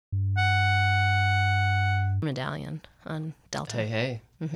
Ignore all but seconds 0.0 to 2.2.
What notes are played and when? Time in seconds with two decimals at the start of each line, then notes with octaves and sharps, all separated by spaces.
0.12 G2
0.38 F#5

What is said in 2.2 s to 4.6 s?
medallion on Delta. hey, hey, Mm-hmm.